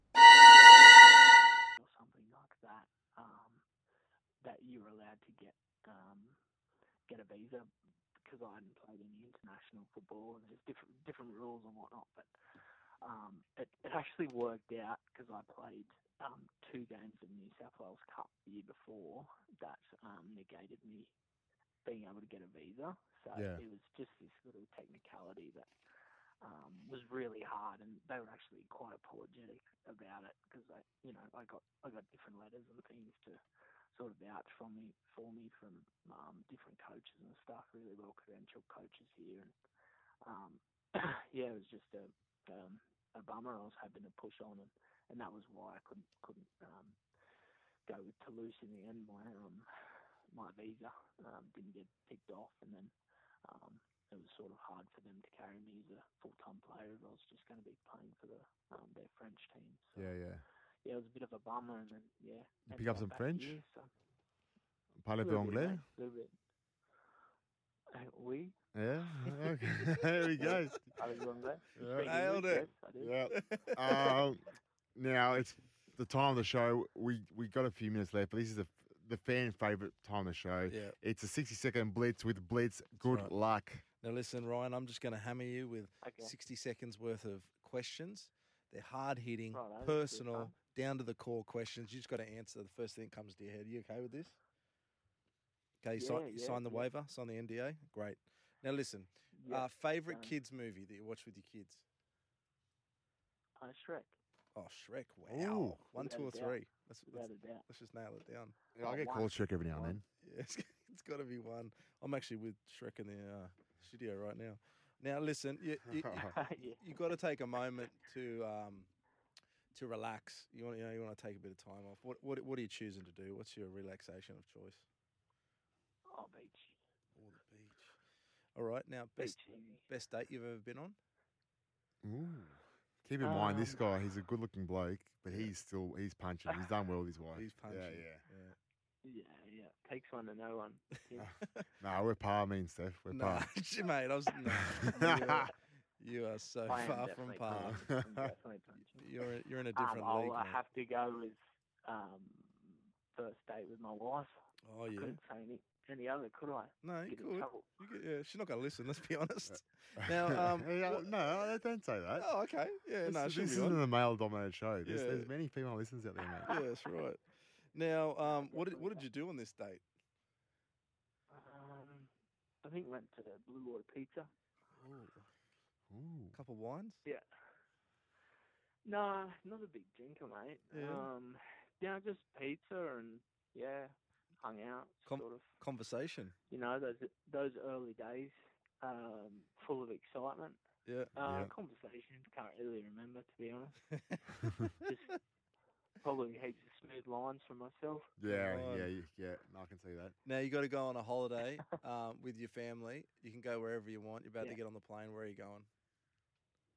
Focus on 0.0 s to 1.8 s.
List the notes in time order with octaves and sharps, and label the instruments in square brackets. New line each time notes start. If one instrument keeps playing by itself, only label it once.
[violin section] A#5 F#6 B6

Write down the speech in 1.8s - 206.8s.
or something like that, um, that you were allowed to get um, get a visa because I hadn't played any international football and there's different different rules and whatnot. But um, it, it actually worked out because I played um, two games of New South Wales Cup the year before that um, negated me being able to get a visa. So Yeah. it was just this little technicality that um, was really hard, and they were actually quite apologetic about it because I, you know, I got I got different letters and things to sort of vouch for me for me from um, different coaches and stuff, really well credentialed coaches here, and um, yeah, it was just a um, a bummer. I was hoping to push on, and, and that was why I couldn't couldn't um, go with Toulouse in the end. My um, my visa um, didn't get picked off, and then um, it was sort of hard for them to carry me as a full time player if I was just going to be playing for the um, their French team. So, Yeah, yeah. yeah, it was a bit of a bummer, and then yeah. You pick up some French? here, so Parlez-vous anglais? mate, little bit. Uh, oui, Yeah. Okay. there we go. parlez-vous anglais? Yeah. Nailed it. Yes, Yeah. um, now it's the time of the show. We we got a few minutes left, but this is the the fan favorite time of the show. Yeah. It's a sixty second blitz with Blitz. Good right. luck. Now listen, Ryan, I'm just going to hammer you with Okay. 60 seconds worth of questions. They're hard hitting, Righto, that's good personal, down to the core questions. You just got to answer the first thing that comes to your head. Are you okay with this? Okay, you, Yeah, sign, you yeah, sign the yeah. waiver, sign the NDA. Great. Now listen, Yeah, uh, favorite done. kids movie that you watch with your kids? uh, Shrek, Oh, Shrek. Wow. Ooh. One, two, or three. Let's, let's, without a doubt. let's just nail it down. Yeah, I Oh, get one. called Shrek every now and then. Yeah, it's, it's got to be one. I'm actually with Shrek in the uh, studio right now. Now, listen, you, you, yeah. you got to take a moment to um, to relax. You want you know you want to take a bit of time off. What what what are you choosing to do? What's your relaxation of choice? Oh, beach. Or the beach. All right. Now, best best date you've ever been on? Ooh. Keep in mind, this Um, guy, he's a good looking bloke, but Yeah. he's still he's punching. He's done well with his wife. He's punching. Yeah, yeah. Yeah, yeah. Takes one to know one. Yeah. No, we're par, me and Steph. We're Nah, par. mate. I was. No, you, are, you are so I far from par. I'm definitely. You're you're in a Um, different I'll league. I mate. have to go with um, first date with my wife. Oh I yeah. couldn't say any, any other, could I? No, you Get could. You could. Yeah, she's not going to listen. Let's be honest. Now, um, Yeah, no, don't say that. Oh, okay. Yeah, this no, this isn't on. a male dominated show. There's, Yeah. there's many female listeners out there, mate. Yeah, that's right. Now, um, what did what did you do on this date? Um, I think went to Blue Water Pizza. Ooh, Ooh. couple wines. Yeah. No, not a big drinker, mate. Yeah. Um, yeah, just pizza and yeah, hung out, Com- sort of. Conversation. You know, those those early days, um, full of excitement. Yeah. Uh, Yeah. Conversations can't really remember, to be honest. Just probably heaps of smooth lines from myself. Yeah, Come on. yeah, yeah. I can see that. now you got to go on a holiday um, with your family. You can go wherever you want. You're about to get on the plane. Where are you going?